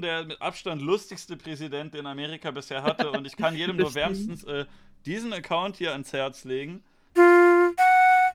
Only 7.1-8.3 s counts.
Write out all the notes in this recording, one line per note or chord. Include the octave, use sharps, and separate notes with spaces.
F4
F#5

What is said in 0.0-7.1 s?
der mit Abstand lustigste Präsident, den Amerika bisher hatte. und ich kann jedem nur wärmstens äh, diesen Account hier ans Herz legen.